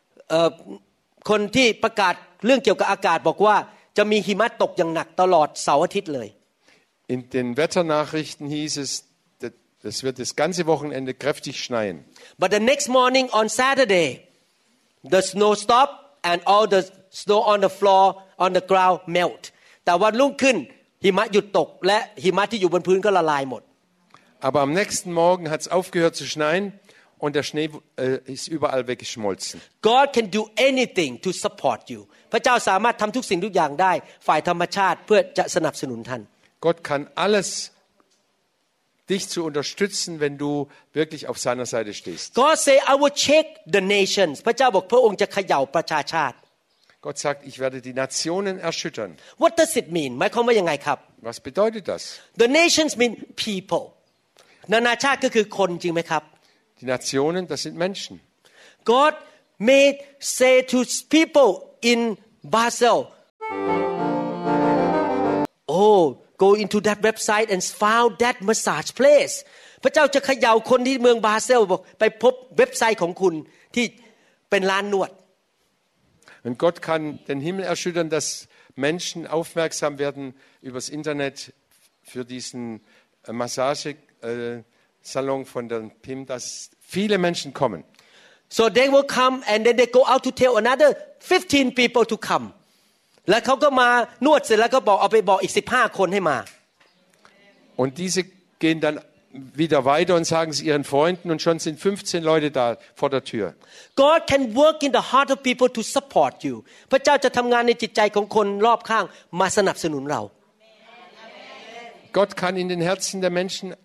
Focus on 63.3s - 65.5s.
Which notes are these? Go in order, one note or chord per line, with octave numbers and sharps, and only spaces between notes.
A4
G2 G4
F3 A4
G4
F3
D3 A#3
F3
F3
D3 A#3
F3 A#3
G2 C4
G2 D#4
D4
G2 C4
D3 A#3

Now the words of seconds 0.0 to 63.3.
เอ่อคนที่ประกาศเรื่องเกี่ยวกับอากาศบอกว่าจะมีหิมะตกอย่างหนักตลอดเสาร์อาทิตย์เลย In den Wetternachrichten hieß es, das wird das ganze Wochenende kräftig schneien. But the next morning on Saturday, the snow stop and all the snow on the floor on the ground melt. แต่วันรุ่งขึ้นหิมะหยุดตก และหิมะที่อยู่บนพื้นก็ละลายหมด Aber am nächsten Morgen hat es aufgehört zu schneien und der Schnee äh, ist überall weggeschmolzen. God can do anything to support you พระเจ้าสามารถทำทุกสิ่งทุกอย่างได้ฝ่ายธรรมชาติเพื่อจะสนับสนุนท่าน Gott kann alles dich zu unterstützen, wenn du wirklich auf seiner Seite stehst. God say I will check the nations พระเจ้าบอกพระองค์จะเขย่าประชาชาติ Gott sagt, ich werde die Nationen erschüttern. What does it mean หมายความว่ายังไงครับ Was bedeutet das? The nations mean people นานาชาติก็คือคนจริงไหมครับ Die Nationen, das sind Menschen. God may say to people in Basel,